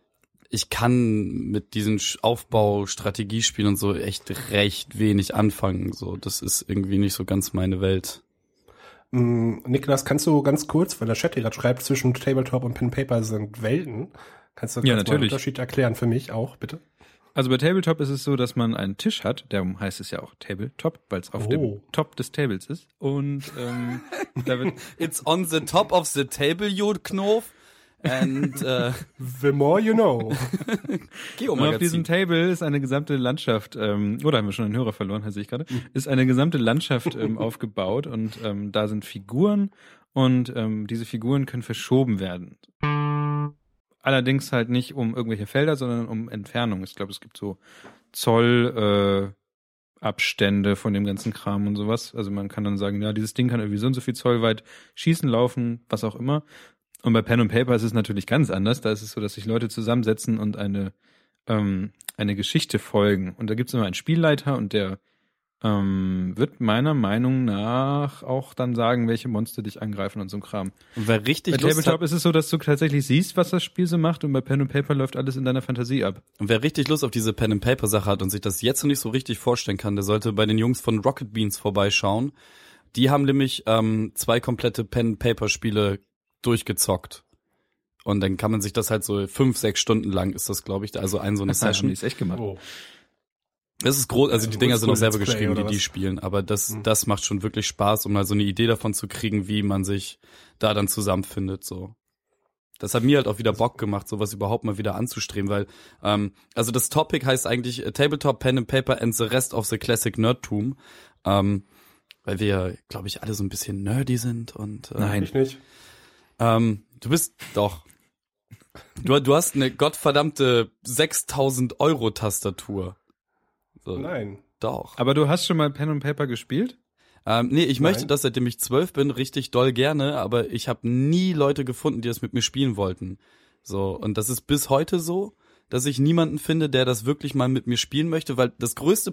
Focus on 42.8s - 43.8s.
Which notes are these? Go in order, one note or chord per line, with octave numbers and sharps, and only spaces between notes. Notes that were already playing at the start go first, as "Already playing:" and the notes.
D3